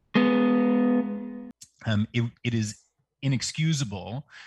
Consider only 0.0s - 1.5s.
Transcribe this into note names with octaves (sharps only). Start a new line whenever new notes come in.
G#3 B3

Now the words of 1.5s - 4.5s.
um, it, it is inexcusable